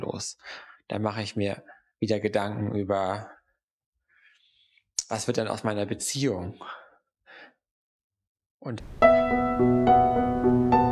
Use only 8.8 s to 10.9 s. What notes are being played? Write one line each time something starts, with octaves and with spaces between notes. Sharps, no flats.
B3 E5
B3
B2
B3 F#5
B3
B2
B3 A5